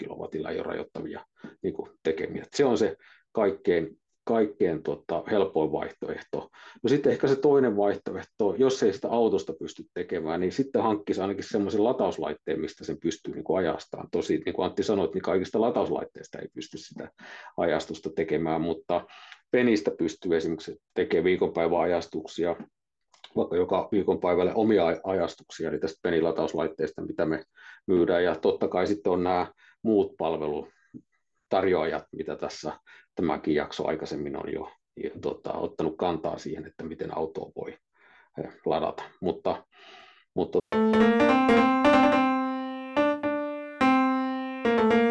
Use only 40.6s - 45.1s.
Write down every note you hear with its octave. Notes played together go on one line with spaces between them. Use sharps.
A3
A3
A#3
D4
C4
A#3
C4
D4
C4
D4
C4
D4
D4
C4
A#3
A3
A#3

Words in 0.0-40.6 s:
kilowatilla ei ole rajoittavia niin kuin tekemiä. Se on se kaikkein, kaikkein tota, helpoin vaihtoehto. No sitten ehkä se toinen vaihtoehto, jos ei sitä autosta pysty tekemään, niin sitten hankkisi ainakin semmoisen latauslaitteen, mistä sen pystyy niin kuin ajastamaan. Tosi, niin kuin Antti sanoi, niin kaikista latauslaitteista ei pysty sitä ajastusta tekemään, mutta penistä pystyy esimerkiksi tekemään viikonpäiväajastuksia, vaikka joka viikonpäivälle omia ajastuksia, eli tästä penilatauslaitteesta, mitä me myydään, ja totta kai sitten on nämä muut palvelutarjoajat, mitä tässä tämäkin jakso aikaisemmin on jo tota, ottanut kantaa siihen, että miten autoa voi eh, ladata, mutta mutta